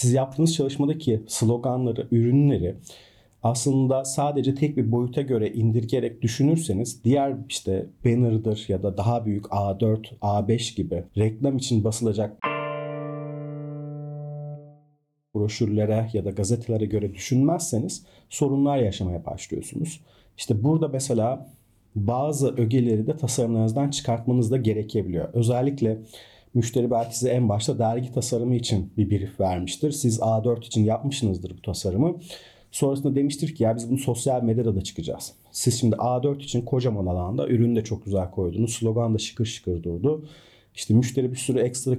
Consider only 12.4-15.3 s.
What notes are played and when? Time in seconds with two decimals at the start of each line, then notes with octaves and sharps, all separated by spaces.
12.44 D3 D4 A#4 D5 E5 C6